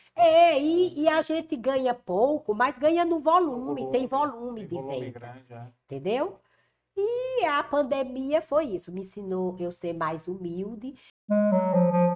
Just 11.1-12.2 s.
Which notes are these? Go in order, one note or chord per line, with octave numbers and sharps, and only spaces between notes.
G#3
F#3
F3
F3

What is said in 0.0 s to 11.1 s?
É, e, e a gente ganha pouco, mas ganha no volume, volume, tem volume Tem de volume vendas, grande, é. entendeu? E a pandemia foi isso, me ensinou eu ser mais humilde